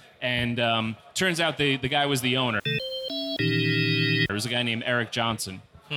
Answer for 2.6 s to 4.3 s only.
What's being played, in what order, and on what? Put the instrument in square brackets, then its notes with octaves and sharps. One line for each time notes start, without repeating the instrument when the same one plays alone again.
[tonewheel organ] C3 D#3 A3 A4
C5
C#4 E5
A#2 D#3 E3 C#4 D#4 G4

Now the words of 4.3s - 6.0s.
It was a guy named Eric Johnson.